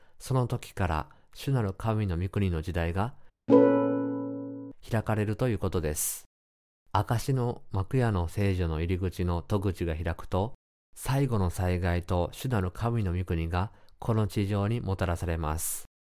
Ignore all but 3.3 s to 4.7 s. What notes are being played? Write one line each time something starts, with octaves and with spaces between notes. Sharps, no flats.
A#2 C#4 A4 B4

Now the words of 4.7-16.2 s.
開かれるということです。証の幕屋の聖女の入り口の戸口が開くと、最後の災害と主なる神の御国がこの地上にもたらされます。